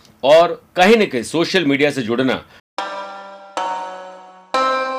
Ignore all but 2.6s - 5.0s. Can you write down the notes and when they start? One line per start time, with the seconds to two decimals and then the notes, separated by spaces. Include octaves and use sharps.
2.78 G3
3.57 F#3
4.54 C4